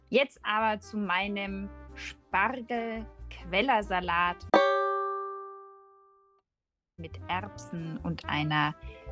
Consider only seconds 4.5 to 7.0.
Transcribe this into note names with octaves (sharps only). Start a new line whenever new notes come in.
G4 C#5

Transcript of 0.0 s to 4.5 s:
Jetzt aber zu meinem Spargel-Quellersalat